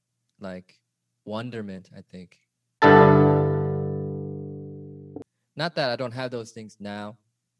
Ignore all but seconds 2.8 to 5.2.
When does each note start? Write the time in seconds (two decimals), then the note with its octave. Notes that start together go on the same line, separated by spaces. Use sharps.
2.82 G2 D3 E4 A4 A5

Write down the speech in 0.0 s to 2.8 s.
like wonderment, I think.